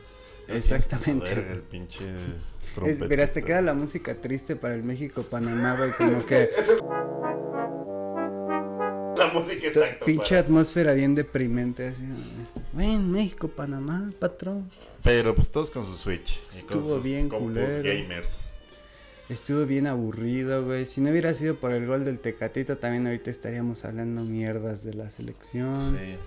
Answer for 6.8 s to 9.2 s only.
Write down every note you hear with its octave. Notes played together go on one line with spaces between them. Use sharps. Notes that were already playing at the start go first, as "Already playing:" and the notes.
Already playing: C#2 C#3 E3
G#4 B4
B3 D#4
A#3 C#4
G2 G3
C#4 E4
D#4 G4
G#4 B4